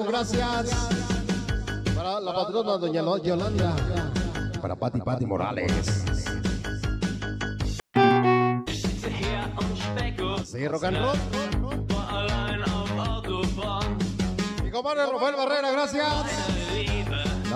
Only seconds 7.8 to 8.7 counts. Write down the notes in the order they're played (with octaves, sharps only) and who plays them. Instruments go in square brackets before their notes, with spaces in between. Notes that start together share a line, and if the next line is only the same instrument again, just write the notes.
[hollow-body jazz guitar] B2 [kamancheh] G4
[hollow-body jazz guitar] A#2
B2
[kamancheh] F#4